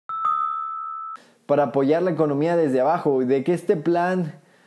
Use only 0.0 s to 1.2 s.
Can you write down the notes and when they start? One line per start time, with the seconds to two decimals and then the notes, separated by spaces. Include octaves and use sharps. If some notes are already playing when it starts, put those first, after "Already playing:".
0.09 E6
0.25 D#6